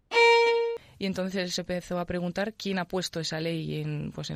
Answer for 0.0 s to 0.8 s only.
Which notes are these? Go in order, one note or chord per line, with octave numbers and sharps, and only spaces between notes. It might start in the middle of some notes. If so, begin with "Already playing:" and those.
A#4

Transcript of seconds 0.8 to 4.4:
Y entonces él se empezó a preguntar quién ha puesto esa ley en, pues, en